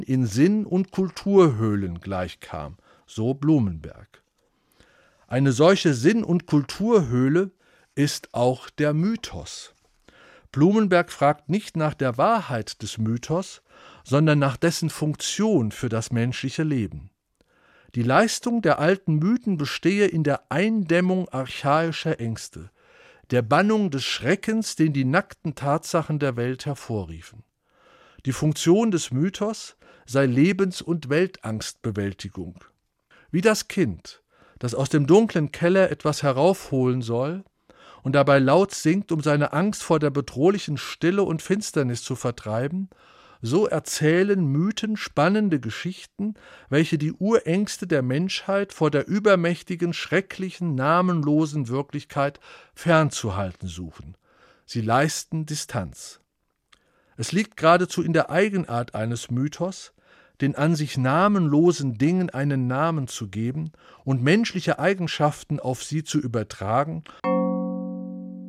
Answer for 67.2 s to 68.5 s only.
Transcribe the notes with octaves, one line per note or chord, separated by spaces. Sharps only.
F#3 A#3 C#4 C5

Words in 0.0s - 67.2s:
in Sinn- und Kulturhöhlen gleichkam, so Blumenberg. Eine solche Sinn- und Kulturhöhle ist auch der Mythos. Blumenberg fragt nicht nach der Wahrheit des Mythos, sondern nach dessen Funktion für das menschliche Leben. Die Leistung der alten Mythen bestehe in der Eindämmung archaischer Ängste, der Bannung des Schreckens, den die nackten Tatsachen der Welt hervorriefen. Die Funktion des Mythos sei Lebens- und Weltangstbewältigung. Wie das Kind, das aus dem dunklen Keller etwas heraufholen soll und dabei laut singt, um seine Angst vor der bedrohlichen Stille und Finsternis zu vertreiben so erzählen Mythen spannende Geschichten, welche die Urängste der Menschheit vor der übermächtigen, schrecklichen, namenlosen Wirklichkeit fernzuhalten suchen. Sie leisten Distanz. Es liegt geradezu in der Eigenart eines Mythos, den an sich namenlosen Dingen einen Namen zu geben und menschliche Eigenschaften auf sie zu übertragen,